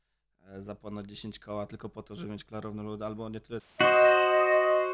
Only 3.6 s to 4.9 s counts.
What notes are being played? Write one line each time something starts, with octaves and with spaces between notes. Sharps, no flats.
F#4 C5 D#5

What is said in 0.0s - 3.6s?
e, za ponad 10 koła, tylko po to, żeby mieć klarowny lód, albo nie tyle,